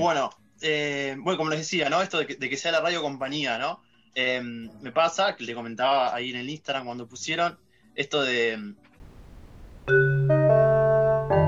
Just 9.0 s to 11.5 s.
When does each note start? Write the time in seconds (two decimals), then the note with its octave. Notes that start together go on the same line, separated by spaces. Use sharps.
9.88 C#3 G4 F#6
10.29 D#4
10.49 A3
11.30 F2 D#3 G3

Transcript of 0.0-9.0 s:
Bueno, eh, bueno, como les decía, ¿no? Esto de que, de que sea la radio compañía, ¿no? Eh, me pasa, que le comentaba ahí en el Instagram cuando pusieron, esto de,